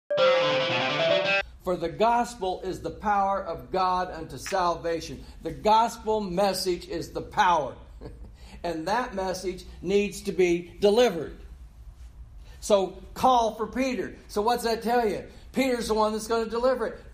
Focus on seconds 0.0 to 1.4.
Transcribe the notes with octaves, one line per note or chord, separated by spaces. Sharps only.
D5
G3 C5
F#3
E3
D3
C3
E3
B2
C3
D3
E3 E5
F#3 D5
G3